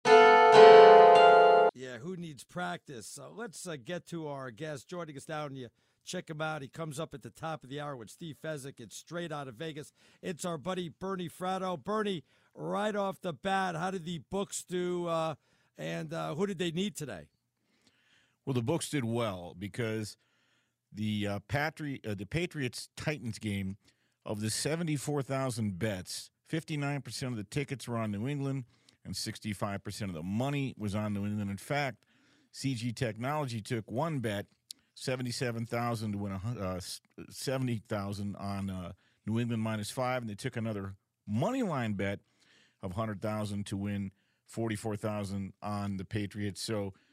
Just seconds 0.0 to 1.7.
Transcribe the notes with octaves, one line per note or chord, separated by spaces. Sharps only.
B3 A4 F5 F#5
F3 G#3 A3 B3
F5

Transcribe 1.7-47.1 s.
Yeah, who needs practice? So let's uh, get to our guest joining us now, and you check him out. He comes up at the top of the hour with Steve Fezzik. It's straight out of Vegas. It's our buddy Bernie Fratto. Bernie, right off the bat, how did the books do, uh, and uh, who did they need today? Well, the books did well because the uh, Patri- uh, the Patriots Titans game of the seventy four thousand bets, fifty nine percent of the tickets were on New England, and sixty five percent of the money was on New England. In fact, CG Technology took one bet, seventy seven thousand to win uh, seventy thousand on uh, New England minus five, and they took another money line bet of hundred thousand to win forty four thousand on the Patriots. So,